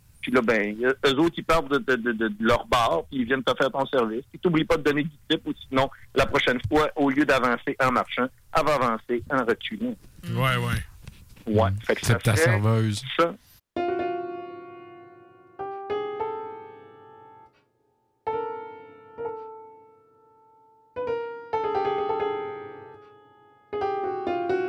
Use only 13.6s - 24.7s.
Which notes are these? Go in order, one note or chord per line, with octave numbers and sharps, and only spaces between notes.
F4
F#4
F4
G4
G#4
A4
A4
A#4
A#4
A4
B4
A#4
A4
G#4
G4
G#4
G#4
A4
G#4
G#4
G4
F#4
F4
F#4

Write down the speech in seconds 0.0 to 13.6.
Puis là, ben, eux autres, ils partent de, de, de, de leur bar, puis ils viennent te faire ton service. Puis t'oublies pas de donner du tip, ou sinon, la prochaine fois, au lieu d'avancer en marchant, elle va avancer en reculant. Ouais, ouais. Ouais. Fait que ça C'est ta serveuse. ça.